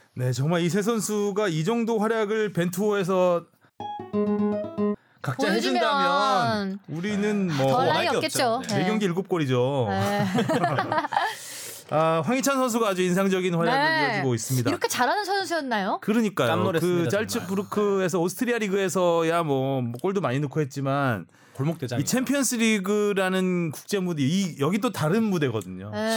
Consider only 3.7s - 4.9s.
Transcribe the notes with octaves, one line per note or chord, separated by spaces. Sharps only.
G#5
F#4
G#3
G#3
G#3
D#5
E4
G#3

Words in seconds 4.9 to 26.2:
각자 해준다면 우리는 뭐덜 워낙에 없겠죠. 없죠. 네 경기 일곱 골이죠. 네. 아, 황희찬 선수가 아주 인상적인 활약을 네. 이어주고 있습니다. 이렇게 잘하는 선수였나요? 그러니까요. 깜놀했습니다, 그 짤츠부르크에서 오스트리아 리그에서야 뭐, 뭐 골도 많이 넣고 했지만 골목 대장. 이 챔피언스 리그라는 국제 무대 이 여기 또 다른 무대거든요. 네.